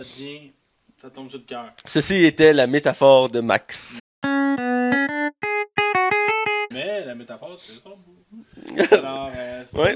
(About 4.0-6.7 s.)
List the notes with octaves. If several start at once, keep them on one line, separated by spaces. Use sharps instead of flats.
C#4
B3
C#4
D4
G#4
G#4
F#4
G#4
A4
G#4